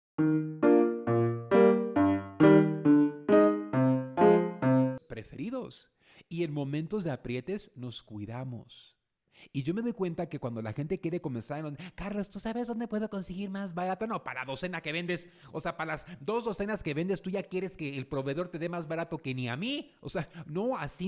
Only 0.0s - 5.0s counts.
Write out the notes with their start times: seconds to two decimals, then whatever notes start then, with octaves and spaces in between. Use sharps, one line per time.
0.18 D#3
0.63 A#3 D4 F4
1.07 A#2
1.51 G3 A#3
1.96 G2
2.40 D#3 G3
2.85 D3
3.29 G#3 D#4
3.73 C3
4.17 F3 G#3
4.62 C3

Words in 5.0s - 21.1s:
preferidos. Y en momentos de aprietes nos cuidamos. Y yo me doy cuenta que cuando la gente quiere comenzar, en, Carlos, ¿tú sabes dónde puedo conseguir más barato? No, para la docena que vendes, o sea, para las dos docenas que vendes, tú ya quieres que el proveedor te dé más barato que ni a mí. O sea, no, así